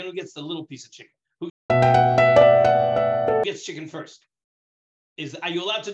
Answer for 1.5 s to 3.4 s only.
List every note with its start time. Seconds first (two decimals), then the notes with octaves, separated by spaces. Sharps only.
1.70 B2 E5
1.82 G5
1.94 F#5
2.18 E5
2.36 D5
2.41 E5
2.65 F#5
2.96 E5
3.28 A4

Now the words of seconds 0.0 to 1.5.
who gets the little piece of chicken, who